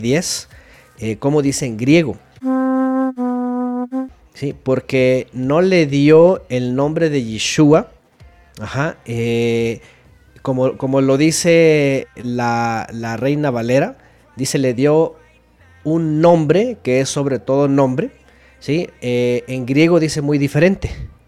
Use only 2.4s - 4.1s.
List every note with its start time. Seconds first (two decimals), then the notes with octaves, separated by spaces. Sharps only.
2.42 C4
3.17 B3
3.91 C4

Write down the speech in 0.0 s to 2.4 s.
10, eh, como dice en griego,